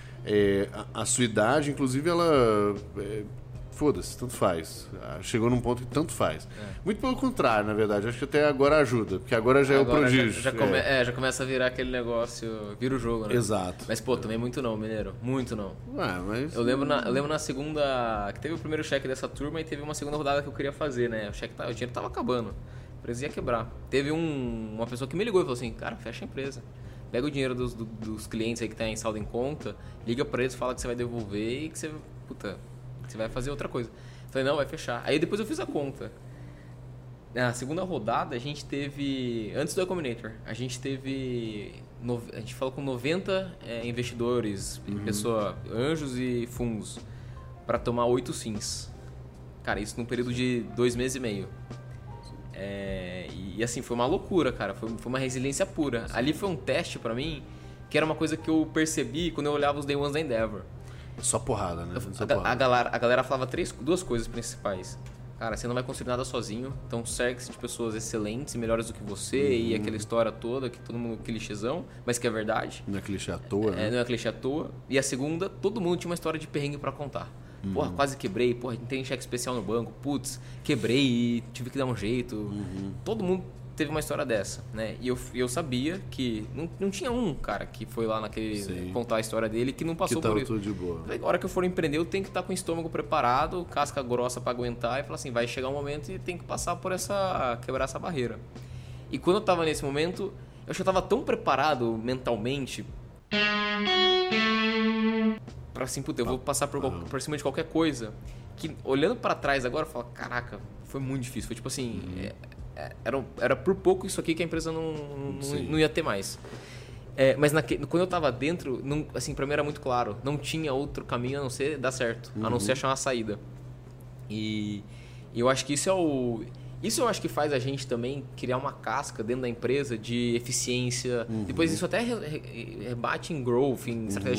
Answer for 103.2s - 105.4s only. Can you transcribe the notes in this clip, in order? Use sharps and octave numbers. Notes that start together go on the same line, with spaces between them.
G#3
F#4
A3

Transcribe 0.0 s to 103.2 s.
é, a, a, sua idade, inclusive, ela... É, foda-se, tanto faz. Ah, chegou num ponto que tanto faz. É. Muito pelo contrário, na verdade. Acho que até agora ajuda, porque agora já agora é o prodígio. Já, já, come, é. é. já começa a virar aquele negócio, vira o jogo, né? Exato. Mas, pô, também muito não, Mineiro. Muito não. Ué, mas... Eu lembro, na, eu lembro na segunda... Que teve o primeiro cheque dessa turma e teve uma segunda rodada que eu queria fazer, né? O, cheque, o dinheiro tava acabando. A empresa ia quebrar. Teve um, uma pessoa que me ligou e falou assim, cara, fecha a empresa pega o dinheiro dos, dos clientes aí que tá em saldo em conta, liga para eles, fala que você vai devolver e que você, puta, você vai fazer outra coisa. Falei, não, vai fechar. Aí depois eu fiz a conta. Na segunda rodada, a gente teve. Antes do Combinator, a gente teve. A gente falou com 90 é, investidores, uhum. pessoa, anjos e fundos, para tomar 8 sims. Cara, isso num período de dois meses e meio. É, e, assim, foi uma loucura, cara. Foi, foi uma resiliência pura. Ali foi um teste para mim, que era uma coisa que eu percebi quando eu olhava os Day Ones da Endeavor. Só porrada, né? Só a, porrada. a, galera, a galera falava três, duas coisas principais. Cara, você não vai construir nada sozinho, então cerque-se de pessoas excelentes e melhores do que você uhum. e aquela história toda que todo mundo clichêzão, mas que é verdade. Não é clichê à toa, é, né? Não é clichê à toa. E a segunda, todo mundo tinha uma história de perrengue para contar. Uhum. Porra, quase quebrei, porra, tem cheque especial no banco, putz, quebrei e tive que dar um jeito. Uhum. Todo mundo teve uma história dessa, né? E eu, eu sabia que não, não tinha um cara que foi lá naquele Sim. contar a história dele que não passou que por isso. De boa. A hora que eu for empreender, eu tenho que estar com o estômago preparado, casca grossa para aguentar e falar assim, vai chegar um momento e tem que passar por essa quebrar essa barreira. E quando eu tava nesse momento, eu já tava tão preparado mentalmente